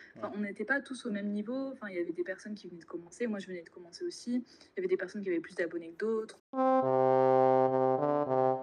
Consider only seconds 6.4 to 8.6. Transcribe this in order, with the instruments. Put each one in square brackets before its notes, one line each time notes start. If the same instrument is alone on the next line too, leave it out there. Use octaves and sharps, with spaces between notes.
[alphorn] C4
C3
C3
D3
C3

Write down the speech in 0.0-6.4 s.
Enfin, on n'était pas tous au même niveau. Enfin, il y avait des personnes qui venaient de commencer. Moi, je venais de commencer aussi. Il y avait des personnes qui avaient plus d'abonnés que d'autres.